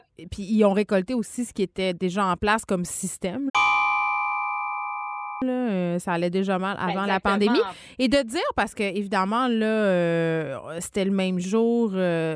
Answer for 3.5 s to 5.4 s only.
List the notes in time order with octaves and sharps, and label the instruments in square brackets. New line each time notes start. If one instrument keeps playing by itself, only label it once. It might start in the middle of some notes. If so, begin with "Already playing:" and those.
[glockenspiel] G#5 B5 C6 D6 D#6 D7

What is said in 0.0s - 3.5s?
puis ils ont récolté aussi ce qui était déjà en place comme système.